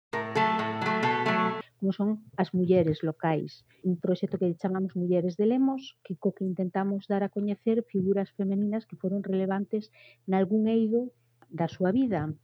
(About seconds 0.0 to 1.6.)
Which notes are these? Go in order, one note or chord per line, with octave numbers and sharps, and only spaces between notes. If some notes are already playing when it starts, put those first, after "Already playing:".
A2 A#4
F#3 A3 A4
A2
F#3 A3
B2 A4
F#3 A3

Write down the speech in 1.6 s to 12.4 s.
como son as mulleres locais. Un proxecto que chamamos Mulleres de Lemos, que co que intentamos dar a coñecer figuras femeninas que foron relevantes nalgún eido da súa vida.